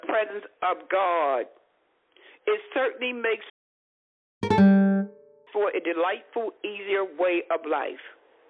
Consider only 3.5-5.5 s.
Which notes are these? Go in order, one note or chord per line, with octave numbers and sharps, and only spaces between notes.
A#4
A4
G3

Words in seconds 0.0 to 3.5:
presence of God. It certainly makes